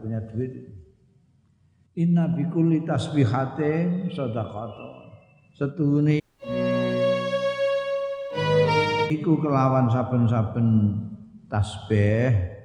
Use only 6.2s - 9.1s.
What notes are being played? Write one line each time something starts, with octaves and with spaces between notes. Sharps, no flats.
B1 B2 F#3 C#5
A#1 G#2 D#3 B4
A#4